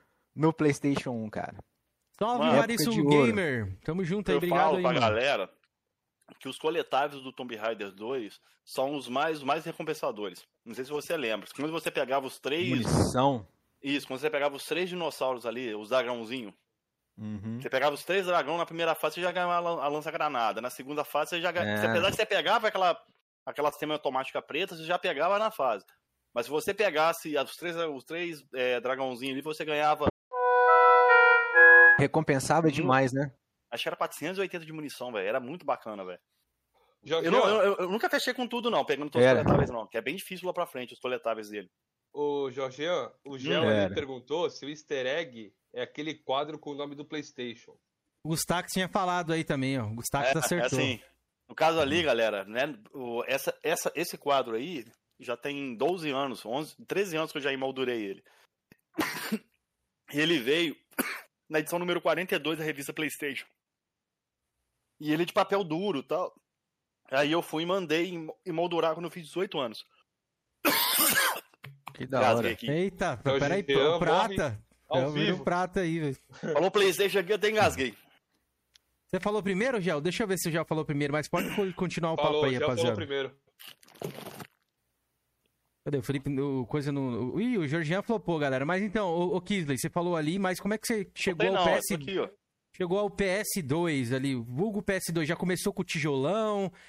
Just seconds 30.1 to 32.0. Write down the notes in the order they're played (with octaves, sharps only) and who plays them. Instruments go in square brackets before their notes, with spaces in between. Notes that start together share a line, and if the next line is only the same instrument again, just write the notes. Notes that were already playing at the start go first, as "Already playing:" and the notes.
[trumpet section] B4 F#5
[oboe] E5
A#4
[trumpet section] F4 B4 [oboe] G#5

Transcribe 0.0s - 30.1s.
no PlayStation 1, cara. Salve, ouro. Gamer. Tamo junto aí, Eu obrigado falo aí, pra mano. galera que os coletáveis do Tomb Raider 2 são os mais, mais recompensadores. Não sei se você lembra. Quando você pegava os três. Munição. Isso, quando você pegava os três dinossauros ali, os dragãozinhos. Uhum. Você pegava os três dragões, na primeira fase você já ganhava a lan- a lança-granada. Na segunda fase você já ganhava. É. Apesar de você pegava aquela, aquela semi-automática preta, você já pegava na fase. Mas se você pegasse os três, os três é, dragãozinhos ali, você ganhava.